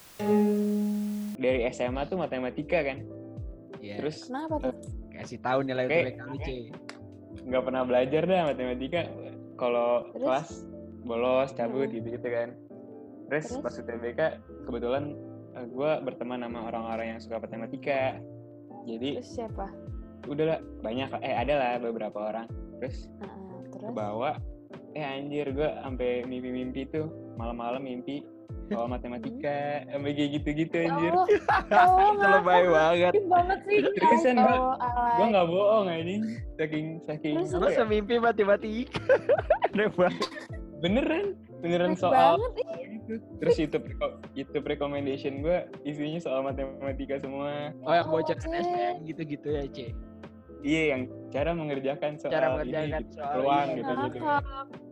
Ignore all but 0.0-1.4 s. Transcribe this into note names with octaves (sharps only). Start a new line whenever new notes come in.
G#3